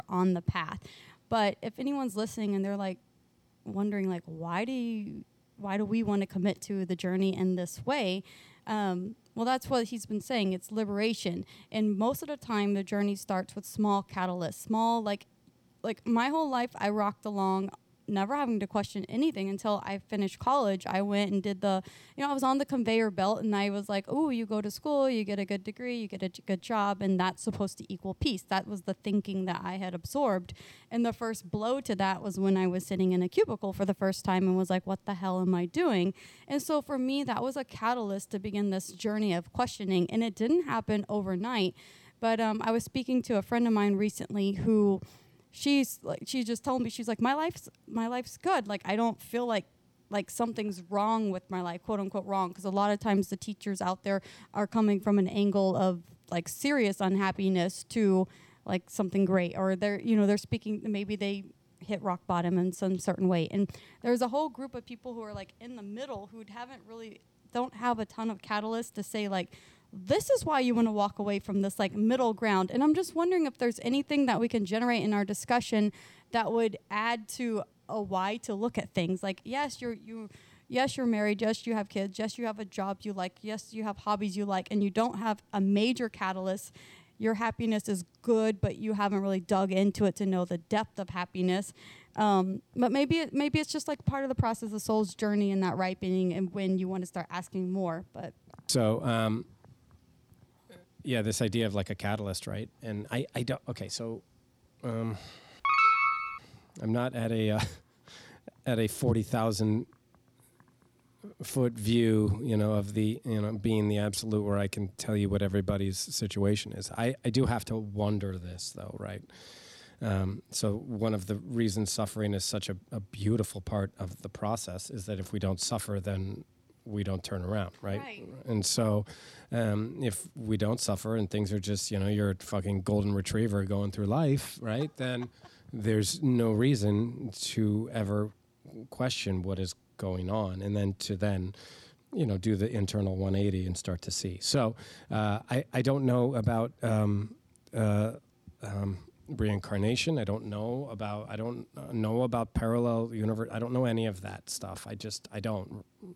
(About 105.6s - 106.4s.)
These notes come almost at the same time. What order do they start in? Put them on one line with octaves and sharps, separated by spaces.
C#6 D#6 C#7 E6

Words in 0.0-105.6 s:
on the path. But if anyone's listening and they're like wondering, like, why do you why do we want to commit to the journey in this way? Um, well, that's what he's been saying. It's liberation, and most of the time, the journey starts with small catalysts, small like, like my whole life, I rocked along, never having to question anything until I finished college. I went and did the, you know, I was on the conveyor belt, and I was like, oh, you go to school, you get a good degree, you get a good job, and that's supposed to equal peace. That was the thinking that I had absorbed, and the first blow to that was when I was sitting in a cubicle for the first time and was like, what the hell am I doing? And so for me, that was a catalyst to begin this journey of questioning. And it didn't happen overnight. But um, I was speaking to a friend of mine recently who she's like, she just told me, she's like, my life's, my life's good. Like, I don't feel like, like something's wrong with my life, quote unquote wrong. Because a lot of times the teachers out there are coming from an angle of like serious unhappiness to like something great or they're you know they're speaking maybe they hit rock bottom in some certain way and there's a whole group of people who are like in the middle who haven't really don't have a ton of catalyst to say like this is why you want to walk away from this like middle ground and i'm just wondering if there's anything that we can generate in our discussion that would add to a why to look at things like yes you're you yes you're married yes you have kids yes you have a job you like yes you have hobbies you like and you don't have a major catalyst your happiness is good, but you haven't really dug into it to know the depth of happiness. Um, but maybe it, maybe it's just like part of the process of soul's journey and that ripening, and when you want to start asking more. But so um, yeah, this idea of like a catalyst, right? And I I don't okay, so um,